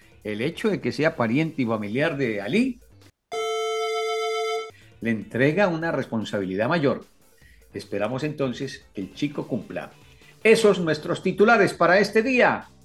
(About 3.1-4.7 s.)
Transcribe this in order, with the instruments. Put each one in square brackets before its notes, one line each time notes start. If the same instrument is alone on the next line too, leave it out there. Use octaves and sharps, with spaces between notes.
[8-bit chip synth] A4 F5